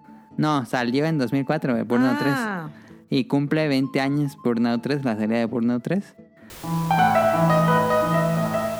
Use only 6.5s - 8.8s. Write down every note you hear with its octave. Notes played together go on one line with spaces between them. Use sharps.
E3
G5
A2 F#5
E5
E3
D#5
A2 B4
D#5
E3
E5
A2 D#5
E5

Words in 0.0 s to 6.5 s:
No, salió en 2004, eh, Burnout Ah, 3. Y cumple 20 años Burnout 3, la serie de Burnout 3.